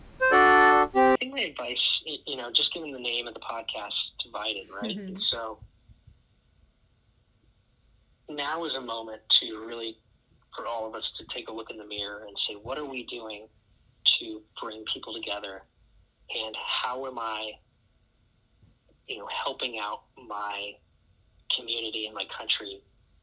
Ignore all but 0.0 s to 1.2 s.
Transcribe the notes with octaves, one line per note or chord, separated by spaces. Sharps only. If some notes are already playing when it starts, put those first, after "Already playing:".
C5
D4 F#4 A4 D5
C4 G4